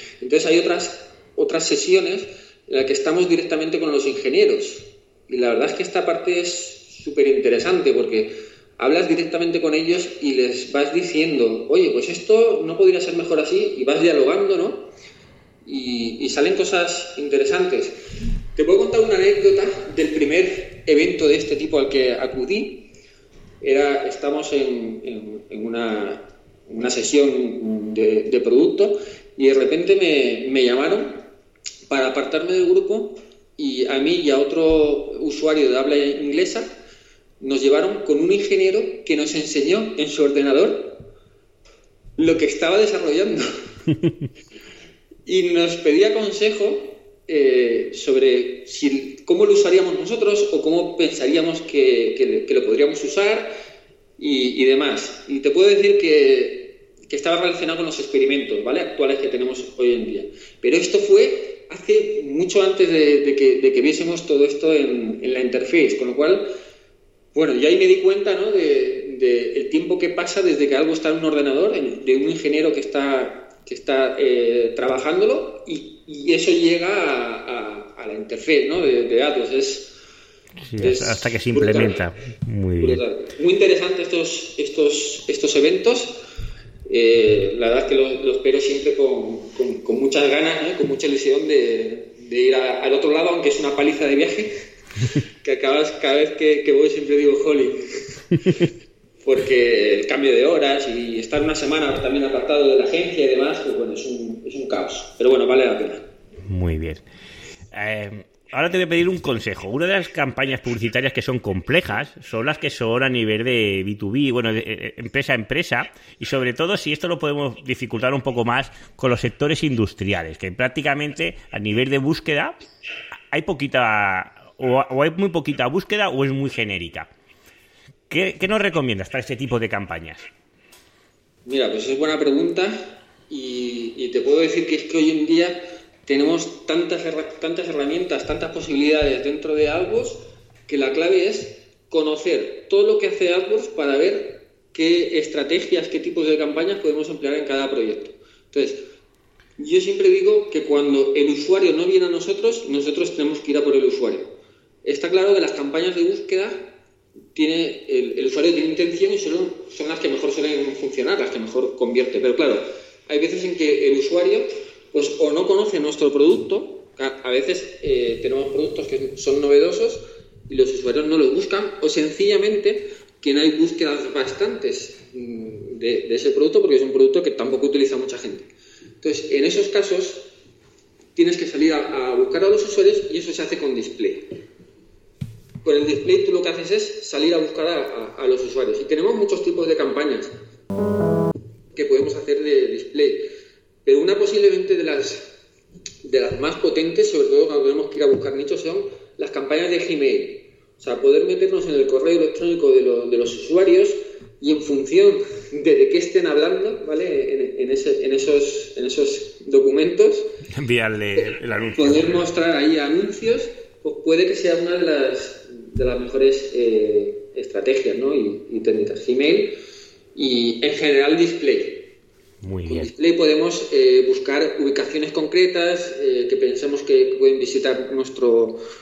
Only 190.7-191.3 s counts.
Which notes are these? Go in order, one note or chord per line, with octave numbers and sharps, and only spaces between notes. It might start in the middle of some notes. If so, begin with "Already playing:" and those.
Already playing: G2
G#3
E3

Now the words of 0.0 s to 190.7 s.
Entonces hay otras, otras sesiones en las que estamos directamente con los ingenieros y la verdad es que esta parte es súper interesante porque hablas directamente con ellos y les vas diciendo, oye, pues esto no podría ser mejor así y vas dialogando, ¿no? Y, salen cosas interesantes. Te puedo contar una anécdota del primer evento de este tipo al que acudí. Era, estamos en, una, una, sesión de, producto y de repente me, llamaron para apartarme del grupo y a mí y a otro usuario de habla inglesa nos llevaron con un ingeniero que nos enseñó en su ordenador lo que estaba desarrollando y nos pedía consejo eh, sobre si, cómo lo usaríamos nosotros o cómo pensaríamos que, lo podríamos usar y, demás. Y te puedo decir que, que, estaba relacionado con los experimentos ¿vale? actuales que tenemos hoy en día. Pero esto fue hace mucho antes de, que, viésemos todo esto en, la interface, con lo cual, bueno, ya ahí me di cuenta ¿no? de, el tiempo que pasa desde que algo está en un ordenador, de un ingeniero que está, que está eh, trabajándolo y y eso llega a, la interfaz ¿no? de, datos. Es, hasta que se implementa. Muy bien. Muy interesante estos, estos, estos eventos. Eh, la verdad es que los, espero siempre con, con, muchas ganas, con mucha ilusión de, de ir al otro lado, aunque es una paliza de viaje, que acabas, cada vez que, que voy siempre digo, Holly. porque el cambio de horas y estar una semana también apartado de la agencia y demás, pues bueno, es un, es un caos. Pero bueno, vale la pena. Muy bien. Eh, ahora te voy a pedir un consejo. Una de las campañas publicitarias que son complejas son las que son a nivel de B2B, bueno, de, empresa a empresa, y sobre todo si esto lo podemos dificultar un poco más con los sectores industriales, que prácticamente a nivel de búsqueda hay poquita, o hay muy poquita búsqueda o es muy genérica. ¿Qué, nos recomiendas para este tipo de campañas? Mira, pues es buena pregunta y, te puedo decir que es que hoy en día tenemos tantas, tantas herramientas, tantas posibilidades dentro de AdWords que la clave es conocer todo lo que hace AdWords para ver qué estrategias, qué tipos de campañas podemos emplear en cada proyecto. Entonces, yo siempre digo que cuando el usuario no viene a nosotros, nosotros tenemos que ir a por el usuario. Está claro que las campañas de búsqueda tiene el, usuario tiene intención y son, son las que mejor suelen funcionar, las que mejor convierte. Pero claro, hay veces en que el usuario pues o no conoce nuestro producto, a, veces eh, tenemos productos que son novedosos y los usuarios no los buscan, o sencillamente que no hay búsquedas bastantes mm, de, ese producto porque es un producto que tampoco utiliza mucha gente. Entonces, en esos casos, tienes que salir a buscar a los usuarios y eso se hace con display con el display tú lo que haces es salir a buscar a, los usuarios. Y tenemos muchos tipos de campañas